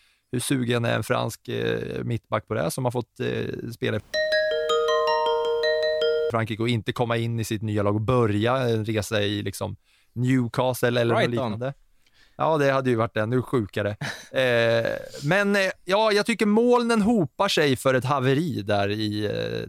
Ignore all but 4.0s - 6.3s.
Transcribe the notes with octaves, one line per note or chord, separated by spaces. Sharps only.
D#5 A#6
D#5 G#6
A#4
A#4 D#6
D#5 C6
D#5 A#5
A#4
A#4
D#5
D#5
A#4